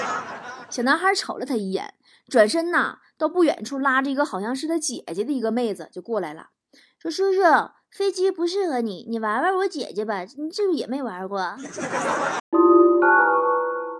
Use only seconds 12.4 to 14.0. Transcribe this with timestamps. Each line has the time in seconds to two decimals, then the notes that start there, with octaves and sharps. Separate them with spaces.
12.53 E4 F4 G4 D5 C6 D#6
13.02 C5 G#5 A5 C#6 F6 F#6
13.18 B4 A#5 C#6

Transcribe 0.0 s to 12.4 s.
”小男孩瞅了他一眼，转身呐，到不远处拉着一个好像是他姐姐的一个妹子就过来了，说：“叔叔，飞机不适合你，你玩玩我姐姐吧，你是不也没玩过？”